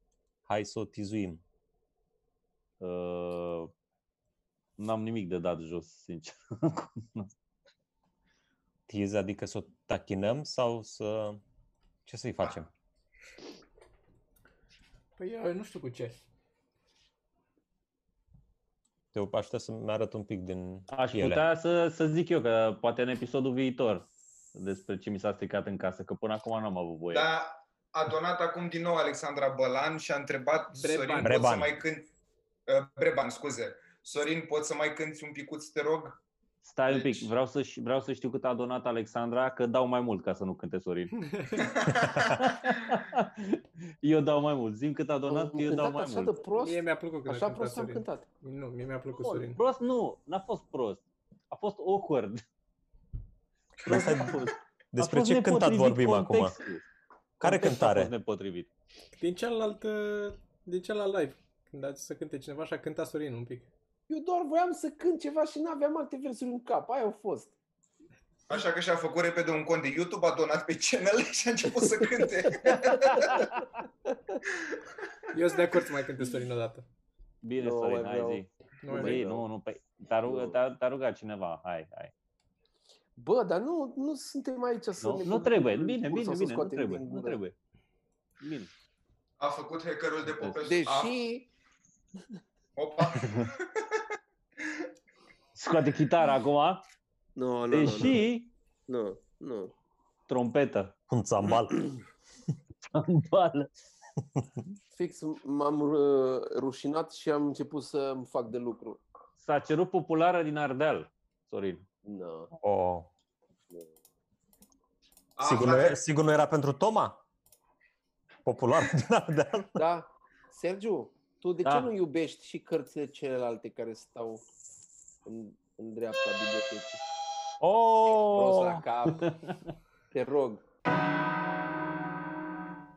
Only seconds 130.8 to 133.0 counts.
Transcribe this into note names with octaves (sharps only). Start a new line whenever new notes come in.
F2 D3 D#3 F#3 D#4 B4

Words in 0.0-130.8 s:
Hai să o tizuim. Uh, n-am nimic de dat jos, sincer. Tease adică să o tachinăm sau să... Ce să-i facem? Păi eu nu știu cu ce. Te aș putea să-mi arăt un pic din Aș ele. putea să, să zic eu că poate în episodul viitor despre ce mi s-a stricat în casă, că până acum n-am avut voie. Da, a donat acum din nou Alexandra Bălan și a întrebat Breban. Sorin, poți Breban. să mai cânti... Uh, Breban, scuze. Sorin, poți să mai cânti un picuț, te rog? Stai un Deci- pic, vreau să, vreau să știu cât a donat Alexandra, că dau mai mult ca să nu cânte Sorin. eu dau mai mult. Zim cât a donat, că eu dau mai așa mult. de prost. Mie mi-a plăcut când Așa a cântat prost am Sorin. cântat. Nu, mie mi-a plăcut Prost, Sorin. prost nu, n-a fost prost. A fost awkward. Asta A e- fost- Despre a fost ce cântat nepotrivit vorbim acum? contextul. Care Contextul A fost cântare? nepotrivit. Din cealaltă, din celălalt live. Când a zis să cânte cineva și a cântat Sorin un pic. Eu doar voiam să cânt ceva și n-aveam alte versuri în cap. Aia a fost. Așa că și-a făcut repede un cont de YouTube, a donat pe channel și a început să cânte. Eu sunt de acord să mai cânte Sorin odată. Bine, Nu Sorin, mai hai vreau. zi. Nu mai Zi, vreau. nu, nu, păi, te-a, Nu. rugat, te-a, te-a rugat cineva, hai, hai. Bă, dar nu, nu suntem aici să Nu, ne nu băgăm trebuie, în bine, cur bine, sau să bine, nu scoatem trebuie, din nu gură. trebuie. Bine. A făcut hackerul de Popescu. Deși, A, opa. Scoate chitara acum, nu, nu, nu, deși nu, nu. trompetă. Un țambal. Bală. Fix m-am uh, rușinat și am început să îmi fac de lucru. S-a cerut populară din Ardeal, Sorin. No. Oh. A, Sigur, nu, frate, era- sigur nu era pentru Toma? Popular din Ardeal? Da, Sergiu, tu de Da. ce nu iubești și cărțile celelalte care stau în, în dreapta bibliotecii? Prost la Oh! cap. Te rog,